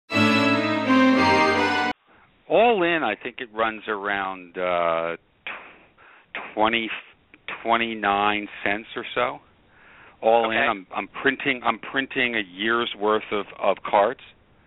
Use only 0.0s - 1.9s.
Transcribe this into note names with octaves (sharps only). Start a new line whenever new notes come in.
A2 C#4 D4 E4 E5 E6
D#4
C4 C5 C#5
F#2 D#3 A#3 D#4 G4 C7
D3 B4 F#5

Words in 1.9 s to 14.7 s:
All in, I think it runs around uh, twenty twenty nine cents or so. All okay. in, I'm I'm printing I'm printing a year's worth of of cards,